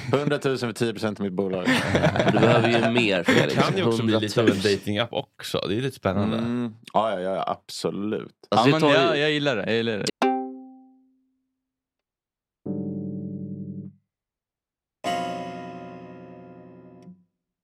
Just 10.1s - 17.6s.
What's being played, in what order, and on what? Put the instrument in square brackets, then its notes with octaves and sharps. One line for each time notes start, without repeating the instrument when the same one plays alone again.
[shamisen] C4 G4
[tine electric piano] G#2 D3 F#3 G3
[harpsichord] B1 F2 D#4 F4 C#5 B5